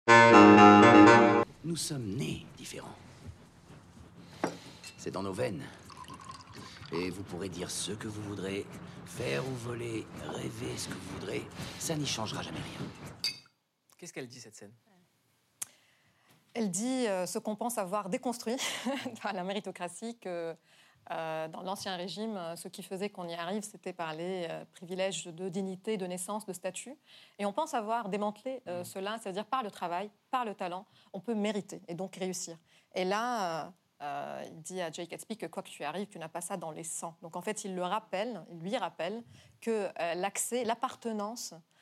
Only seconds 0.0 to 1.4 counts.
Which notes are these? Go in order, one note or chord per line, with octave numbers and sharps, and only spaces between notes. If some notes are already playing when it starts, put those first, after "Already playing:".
A#2
G#2
G#2
A#2
G#2
A#2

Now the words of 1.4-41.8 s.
nous sommes nés différents. C'est dans nos veines. Et vous pourrez dire ce que vous voudrez, faire ou voler, rêver ce que vous voudrez, ça n'y changera jamais rien. Qu'est-ce qu'elle dit cette scène? Elle dit euh, ce qu'on pense avoir déconstruit dans la méritocratie, que euh, dans l'Ancien Régime, euh, ce qui faisait qu'on y arrive, c'était par les euh, privilèges de dignité, de naissance, de statut. Et on pense avoir démantelé euh, cela, c'est-à-dire par le travail, par le talent, on peut mériter et donc réussir. Et là, euh, euh, il dit à Jake Gatsby que quoi que tu arrives, tu n'as pas ça dans les sangs. Donc en fait, il le rappelle, il lui rappelle que euh, l'accès, l'appartenance,